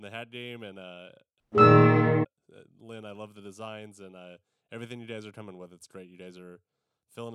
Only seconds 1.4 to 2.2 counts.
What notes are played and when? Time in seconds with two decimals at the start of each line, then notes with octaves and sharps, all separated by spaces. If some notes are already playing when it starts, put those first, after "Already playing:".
1.55 A#2 D#3 G#4 E6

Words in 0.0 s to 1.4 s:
the hat game, and uh,